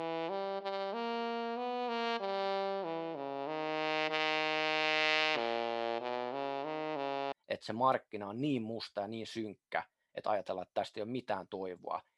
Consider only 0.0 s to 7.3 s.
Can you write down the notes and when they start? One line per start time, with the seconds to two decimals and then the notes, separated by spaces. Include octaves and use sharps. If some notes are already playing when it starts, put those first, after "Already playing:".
Already playing: E3
0.30 G3
0.61 G3
0.93 A#3
1.57 B3
1.89 A#3
2.20 G3
2.84 E3
3.15 C#3
3.47 D#3
4.10 D#3
5.37 A#2
6.01 B2
6.33 C#3
6.64 D#3
6.96 C#3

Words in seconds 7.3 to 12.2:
että se markkina on niin musta ja niin synkkä, että ajatellaan, että tästä ei ole mitään toivoa,